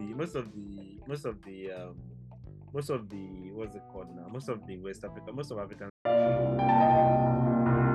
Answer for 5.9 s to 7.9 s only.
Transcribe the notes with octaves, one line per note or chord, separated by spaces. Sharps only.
A#2 D5 F5
C2
C2
G5
A#2 A5
D#5 G5
C2
C2
C2
A#2
C2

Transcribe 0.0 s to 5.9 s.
the most of the most of the um most of the what's it called now? Most of the West Africa, most of African